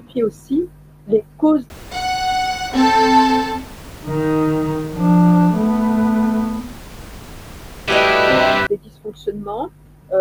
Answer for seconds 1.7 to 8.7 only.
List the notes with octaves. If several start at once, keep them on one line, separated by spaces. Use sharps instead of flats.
F#5
C4 A4 A5
D#3 D#4
F3 D4
A3 B3
A2 G3 F#4 G4 B4 D#5 E5
D2 G2 C3 C4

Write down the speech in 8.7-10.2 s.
des dysfonctionnements.